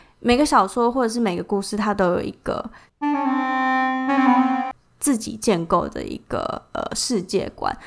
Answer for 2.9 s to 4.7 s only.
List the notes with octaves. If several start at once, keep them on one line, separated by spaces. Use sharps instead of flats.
D4
C#4
C4
C#4
C4
B3
C4